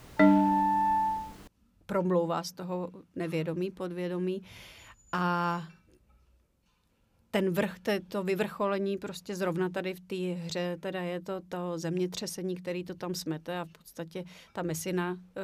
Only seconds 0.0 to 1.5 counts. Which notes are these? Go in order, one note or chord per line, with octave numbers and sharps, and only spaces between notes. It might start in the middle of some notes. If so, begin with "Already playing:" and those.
G3 D4 D#5 A5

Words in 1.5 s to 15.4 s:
promlouvá z toho nevědomí, podvědomí. A ten vrch, to, to vyvrcholení prostě zrovna tady v té hře, teda je to to zemětřesení, který to tam smete a v podstatě ta mesina uh,